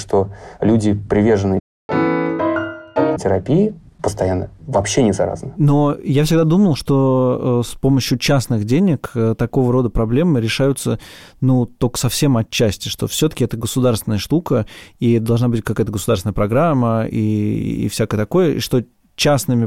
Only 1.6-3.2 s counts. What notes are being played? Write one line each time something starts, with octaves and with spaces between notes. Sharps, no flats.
E3 B3 C#4 A4
E4 C5 D#5 B5
F6
C#3 D#4 A#4 C#5 D#5 A5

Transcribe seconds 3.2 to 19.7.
терапии, постоянно вообще не заразны. Но я всегда думал, что э, с помощью частных денег э, такого рода проблемы решаются, ну, только совсем отчасти, что все-таки это государственная штука, и должна быть какая-то государственная программа и, и всякое такое, и что частными